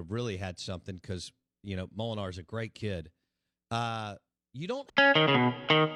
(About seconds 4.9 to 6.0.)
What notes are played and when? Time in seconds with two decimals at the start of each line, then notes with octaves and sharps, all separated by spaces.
4.98 C#4
5.15 D#3
5.28 C#3
5.34 B2
5.70 D#3